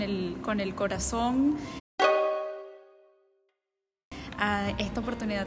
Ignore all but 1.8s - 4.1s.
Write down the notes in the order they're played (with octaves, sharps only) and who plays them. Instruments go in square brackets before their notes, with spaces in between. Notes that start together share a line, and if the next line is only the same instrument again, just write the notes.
[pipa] G4 C#5 D#5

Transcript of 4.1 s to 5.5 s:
a esta oportunidad